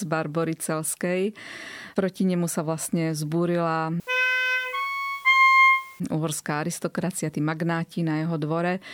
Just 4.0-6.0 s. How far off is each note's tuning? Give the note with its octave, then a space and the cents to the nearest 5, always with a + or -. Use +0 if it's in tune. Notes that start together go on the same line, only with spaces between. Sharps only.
C5 -45
C#6 -5
C6 +25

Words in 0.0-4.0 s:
Barbory Celskej. Proti nemu sa vlastne zbúrila